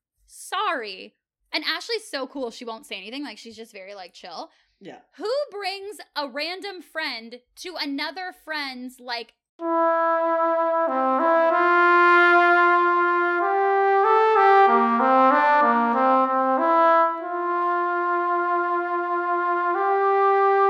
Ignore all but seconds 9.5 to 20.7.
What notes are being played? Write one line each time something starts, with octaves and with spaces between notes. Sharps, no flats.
E4
C4
E4
F4
G4
A4
G4
A#3
C4
D4
A#3
C4
C4
E4
F4
G4